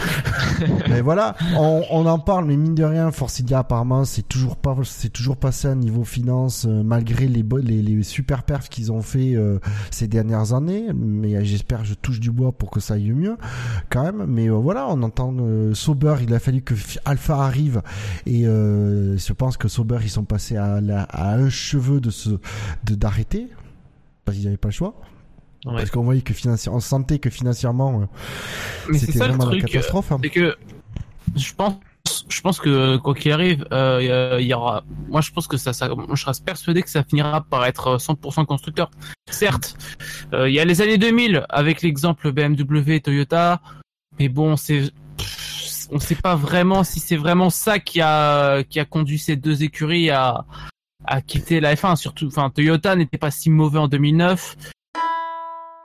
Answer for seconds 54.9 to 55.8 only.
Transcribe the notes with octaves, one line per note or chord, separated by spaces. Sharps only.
E4